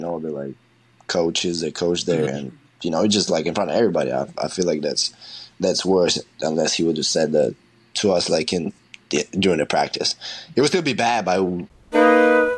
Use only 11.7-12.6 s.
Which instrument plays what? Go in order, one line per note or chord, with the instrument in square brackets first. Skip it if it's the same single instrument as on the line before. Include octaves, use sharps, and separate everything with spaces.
[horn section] A#3 D#4 [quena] B4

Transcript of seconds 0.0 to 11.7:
all the like coaches that coach there, Mm-hmm. and you know, just like in front of everybody. I, I feel like that's that's worse unless he would have said that to us like in during the practice. It would still be bad, but we